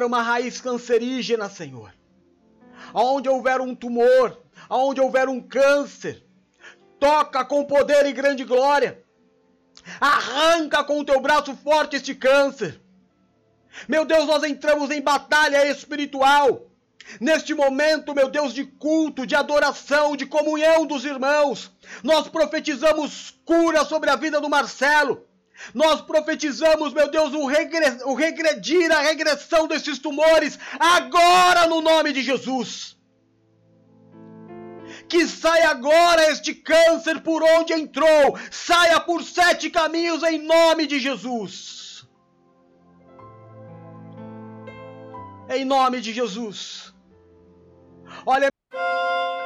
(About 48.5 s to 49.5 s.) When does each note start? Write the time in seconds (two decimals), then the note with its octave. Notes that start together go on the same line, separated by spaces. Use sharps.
48.73 C5 F5